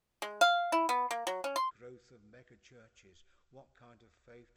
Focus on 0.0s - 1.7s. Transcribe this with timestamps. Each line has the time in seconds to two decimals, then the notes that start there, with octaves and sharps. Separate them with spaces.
0.22 G#3
0.41 F5
0.72 E4
0.89 B3
1.11 A#3
1.27 F#3
1.44 C#4
1.56 C6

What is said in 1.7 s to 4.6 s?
growth of mega churches. What kind of faith